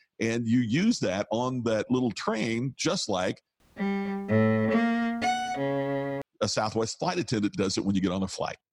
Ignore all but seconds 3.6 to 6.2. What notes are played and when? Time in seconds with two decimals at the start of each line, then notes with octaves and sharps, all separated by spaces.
3.77 G3
4.28 A2
4.71 A#3
5.22 F#5
5.58 C#3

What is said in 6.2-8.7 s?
a Southwest flight attendant does it when you get on a flight